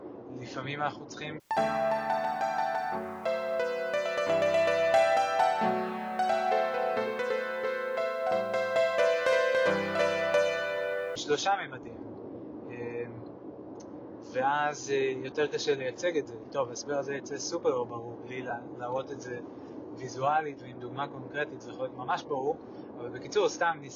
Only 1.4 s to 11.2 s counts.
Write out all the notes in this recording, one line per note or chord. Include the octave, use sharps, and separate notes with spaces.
A5
E2 D3 A3 E5 G5
A5
F#5 A5
F#5 A5
E5 G5
F#5 A5
F#5 A5
F#2 F#3 A3
C5 E5
B4
D5
E5
D5
G2 E3 G3 E5
D5
E5
B4 D5
E5 G5
E5 G5
F#5 A5
B2 F#3 A3
F#5
E5 G5
A4 C5
B4
B2 A3 A4 C5
A4
B4
A4 C5
A4 C5
C5 E5
F#5
A2 G3 C5 E5
C5 E5
C5 E5
B4 D5
C5
B4
C5
G2 E3 G3 B4 D5
E5
B4 D5
B4 D5